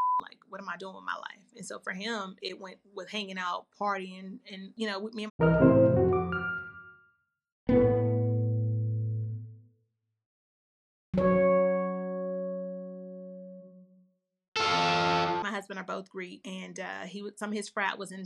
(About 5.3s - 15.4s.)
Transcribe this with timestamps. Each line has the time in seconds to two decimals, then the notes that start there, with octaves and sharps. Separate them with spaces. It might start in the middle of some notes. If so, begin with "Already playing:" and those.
5.39 C2 E3 A#4 D#5 F6
5.60 A2 C3 E4 C5
5.94 F2 F#4
6.13 D6
6.32 F6
7.69 A2 B3
11.14 F#3 C#5
14.56 F4 A4